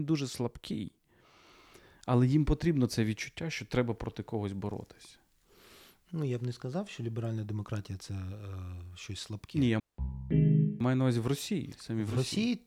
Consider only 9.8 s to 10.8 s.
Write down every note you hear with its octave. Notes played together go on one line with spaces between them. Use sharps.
C2
C3 D#3 G#3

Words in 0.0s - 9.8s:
дуже слабкий. Але їм потрібно це відчуття, що треба проти когось боротися. Ну, я б не сказав, що ліберальна демократія це е, щось слабке. Ні, я